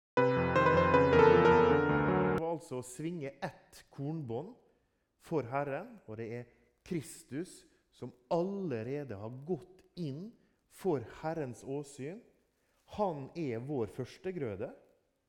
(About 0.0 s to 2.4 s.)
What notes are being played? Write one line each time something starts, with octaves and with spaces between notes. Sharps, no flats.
C3 B4
F2
D#3 C5
B4
F2 C5
C#3 B4
E2 A#4
A4
F3
A#4
E2
D3
D2
F#3